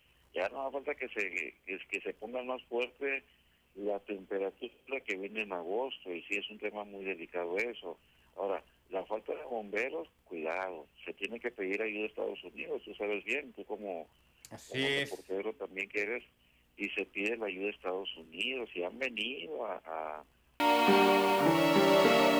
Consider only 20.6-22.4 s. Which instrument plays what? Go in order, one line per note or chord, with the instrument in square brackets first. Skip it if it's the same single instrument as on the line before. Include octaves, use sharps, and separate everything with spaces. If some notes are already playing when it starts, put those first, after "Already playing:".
Already playing: [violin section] A#3 D4 F#4
[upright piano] G3
D3
[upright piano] E3 [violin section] D4 A#4 C#5 E5
[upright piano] G3
A#3